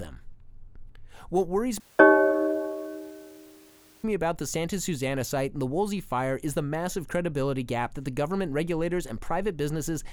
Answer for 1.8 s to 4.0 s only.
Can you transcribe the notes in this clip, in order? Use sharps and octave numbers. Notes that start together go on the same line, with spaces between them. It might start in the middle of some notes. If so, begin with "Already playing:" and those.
D#4 G4 C#5 D#5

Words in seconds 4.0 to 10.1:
me about the Santa Susana site and the Woolsey fire is the massive credibility gap that the government regulators and private businesses